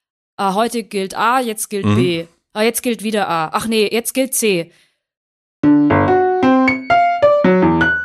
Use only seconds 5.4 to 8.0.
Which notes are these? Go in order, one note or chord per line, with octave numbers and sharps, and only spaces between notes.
D3
G1
F#4
C4
C#7
F5
D5
F#3
E2
F#6